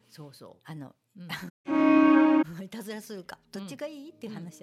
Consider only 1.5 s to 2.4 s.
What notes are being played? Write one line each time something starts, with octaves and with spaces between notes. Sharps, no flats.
C#4 D#4